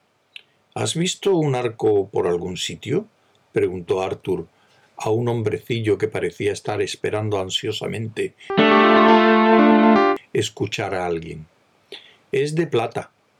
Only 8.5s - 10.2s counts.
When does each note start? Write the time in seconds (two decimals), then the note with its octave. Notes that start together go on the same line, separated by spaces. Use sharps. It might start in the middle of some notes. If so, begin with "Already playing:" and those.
Already playing: G4
8.59 A3 D4
8.71 G4
8.84 F4
8.96 F4
9.08 F4
9.53 F4
9.59 D4
9.71 D4
9.83 F4
9.96 G4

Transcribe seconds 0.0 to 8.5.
¿Has visto un arco por algún sitio? preguntó Arthur a un hombrecillo que parecía estar esperando ansiosamente